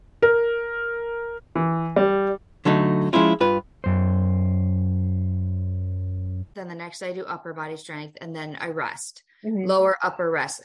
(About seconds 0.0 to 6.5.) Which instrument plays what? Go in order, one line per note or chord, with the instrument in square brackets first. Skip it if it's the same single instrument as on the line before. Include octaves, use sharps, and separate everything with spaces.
[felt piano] A#4
[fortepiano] E3
G3
[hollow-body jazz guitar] D3 F#3 A3 D#4
F3 G#3 C#4 E4 F4
G2 F4 B4
[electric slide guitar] F#2 C5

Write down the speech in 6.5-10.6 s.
Then the next I do upper body strength and then I rest. Mhm. lower upper rest